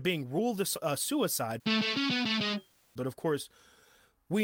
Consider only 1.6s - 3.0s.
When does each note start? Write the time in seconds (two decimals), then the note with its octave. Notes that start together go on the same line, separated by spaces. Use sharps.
1.67 A3
1.81 A3
1.97 C#4
2.10 B3
2.26 A3
2.41 G#3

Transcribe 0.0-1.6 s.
being ruled a, a suicide,